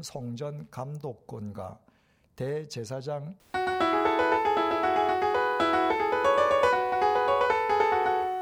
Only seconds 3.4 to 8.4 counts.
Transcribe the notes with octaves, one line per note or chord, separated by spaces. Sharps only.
F#4
F#4
E4
G#4
A4
B4
A4
G#4
E4
E4
F#4
G#4
F#4
G#4
B4
E4
F#4
A4
G#4
B4
C#5
D5
C#5
B4
F#4
F#4
G#4
B4
C#5
B4
A4
G#4
A4
F#4
F#4